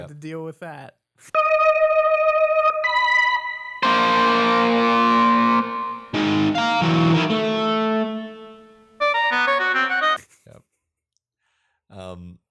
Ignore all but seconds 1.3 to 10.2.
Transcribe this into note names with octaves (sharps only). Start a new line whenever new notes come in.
D#5
B5
A#3 C5
D#3 G#3
F5 A#5
E3 F#3
D#3 E4
A3
D5
A#5
B3
C#5
F#4
C4
F#5
D#5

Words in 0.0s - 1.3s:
had to deal with that.